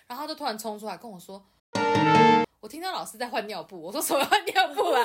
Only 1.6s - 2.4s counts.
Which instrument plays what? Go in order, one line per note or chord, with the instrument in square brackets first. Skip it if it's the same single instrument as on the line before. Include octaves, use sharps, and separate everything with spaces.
[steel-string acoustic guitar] D4 [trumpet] A#4
[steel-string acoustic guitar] D#3
[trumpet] A4
[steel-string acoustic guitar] A#3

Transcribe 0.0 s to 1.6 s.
然后他就突然冲出来跟我说。